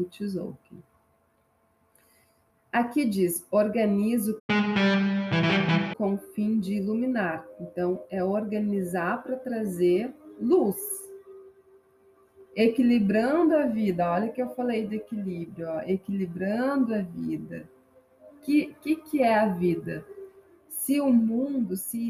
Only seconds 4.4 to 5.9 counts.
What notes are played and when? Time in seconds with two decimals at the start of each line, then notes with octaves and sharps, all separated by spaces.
4.50 G#3
4.76 G3
5.32 E3
5.43 E3
5.50 G3
5.69 E3